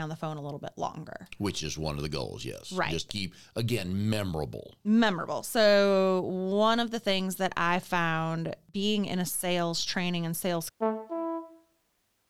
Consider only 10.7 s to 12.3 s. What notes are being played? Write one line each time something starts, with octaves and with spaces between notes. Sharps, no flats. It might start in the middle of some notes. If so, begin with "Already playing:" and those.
A3
E4